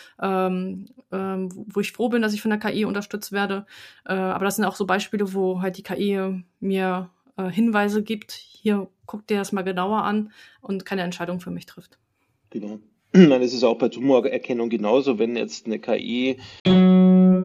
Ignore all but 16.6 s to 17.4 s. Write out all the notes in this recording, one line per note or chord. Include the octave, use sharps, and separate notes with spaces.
F#3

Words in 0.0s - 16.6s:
ähm, ähm, wo ich froh bin, dass ich von der KI unterstützt werde. Äh, aber das sind auch so Beispiele, wo halt die KI mir äh, Hinweise gibt, hier guck dir das mal genauer an und keine Entscheidung für mich trifft. Genau. Dann ist es auch bei Tumorerkennung genauso, wenn jetzt eine KI